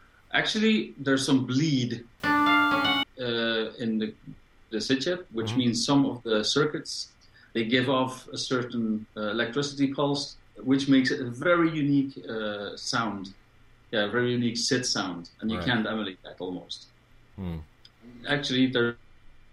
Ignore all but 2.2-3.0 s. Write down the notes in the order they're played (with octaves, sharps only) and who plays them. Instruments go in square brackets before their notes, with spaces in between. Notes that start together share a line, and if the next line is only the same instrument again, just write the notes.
[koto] D4
F5
C#4
F#5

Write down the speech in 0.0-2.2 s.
actually there's some bleed